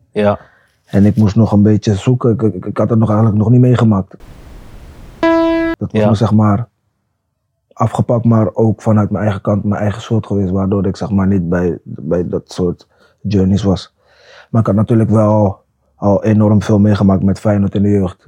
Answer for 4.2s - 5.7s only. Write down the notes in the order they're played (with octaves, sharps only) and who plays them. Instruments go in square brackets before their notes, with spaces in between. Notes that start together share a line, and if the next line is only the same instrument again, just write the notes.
[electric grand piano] E4